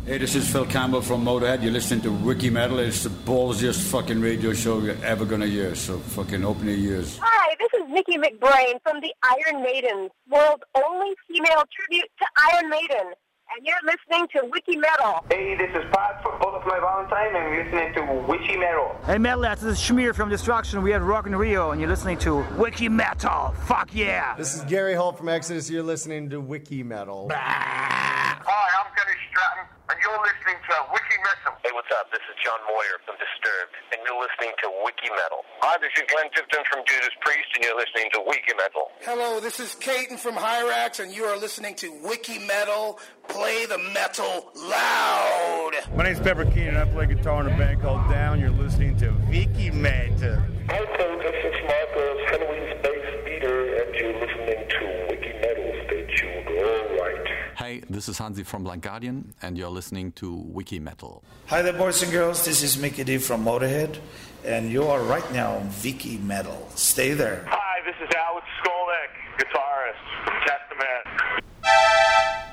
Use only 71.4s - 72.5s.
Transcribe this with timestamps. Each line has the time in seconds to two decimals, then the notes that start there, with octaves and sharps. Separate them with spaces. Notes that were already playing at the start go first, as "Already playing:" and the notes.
71.63 E5 G5 A5